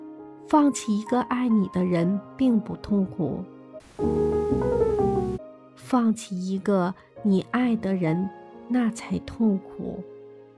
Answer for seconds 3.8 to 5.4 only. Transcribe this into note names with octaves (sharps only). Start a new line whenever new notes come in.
D#2 D#3 F#3 G#4
G#4
G#4
C2 B2 F#3
B4
A#4
A4
G#4
C2 A#2 G3 G4
F#4